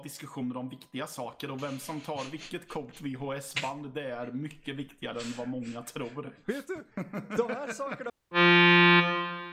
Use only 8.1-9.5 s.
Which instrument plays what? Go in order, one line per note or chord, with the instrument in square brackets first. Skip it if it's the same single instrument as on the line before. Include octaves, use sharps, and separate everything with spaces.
[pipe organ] F3 F4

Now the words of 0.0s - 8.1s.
diskussioner om viktiga saker och vem som tar vilket coolt VHS-band, det är mycket viktigare än vad många tror. Vet du, de här sakerna